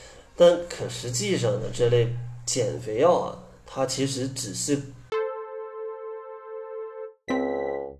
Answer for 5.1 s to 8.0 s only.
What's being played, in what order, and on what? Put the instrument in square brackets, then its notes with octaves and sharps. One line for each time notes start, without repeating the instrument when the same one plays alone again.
[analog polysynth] A4 C5
[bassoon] C#2 [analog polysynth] C4 B6